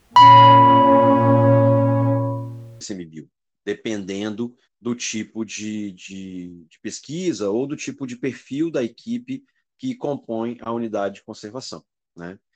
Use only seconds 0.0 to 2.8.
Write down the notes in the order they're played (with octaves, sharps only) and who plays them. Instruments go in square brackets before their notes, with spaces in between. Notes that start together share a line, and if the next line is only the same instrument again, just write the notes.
[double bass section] A#2 C#4 [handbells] B5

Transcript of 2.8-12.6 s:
ICMBio, dependendo do tipo de, de, de, pesquisa ou do tipo de perfil da equipe que compõe a unidade de conservação. Né?